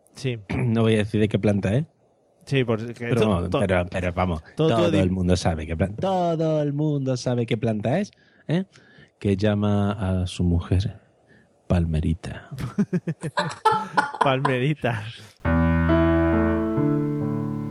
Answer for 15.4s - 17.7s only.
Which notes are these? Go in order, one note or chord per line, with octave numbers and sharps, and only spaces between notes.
E2
E4
A3
D3
A2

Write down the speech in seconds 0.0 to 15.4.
Sí, No voy a decir de qué planta es. Sí, porque Pero, to- vamos, to- pero, pero vamos, todo- todo, todo el mundo sabe qué planta. Todo el mundo sabe qué planta es. ¿eh? Que llama a su mujer Palmerita. palmerita.